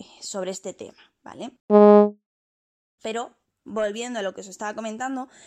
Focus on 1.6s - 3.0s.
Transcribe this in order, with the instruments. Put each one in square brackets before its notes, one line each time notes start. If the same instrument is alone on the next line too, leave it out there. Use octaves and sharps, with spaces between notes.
[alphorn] G#3